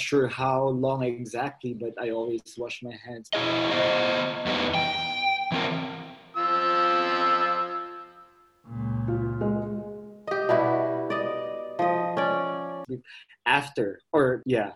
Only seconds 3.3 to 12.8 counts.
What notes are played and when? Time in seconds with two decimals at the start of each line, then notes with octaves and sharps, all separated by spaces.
3.33 E4 G#4 D#5
3.71 B3 C5 D#5
4.46 E2 G3 B3 D#4
4.75 G5
5.52 E3 C4 A#4
6.37 F3 F4 E6
8.66 C#2 A#2
9.08 F4
9.41 G#3
10.27 G4 D#5
10.49 B2 G3 E4 F#4
11.10 D5 D#5
11.79 F3 D#5
12.17 C#4 D5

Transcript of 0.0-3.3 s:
sure how long exactly, but I always wash my hands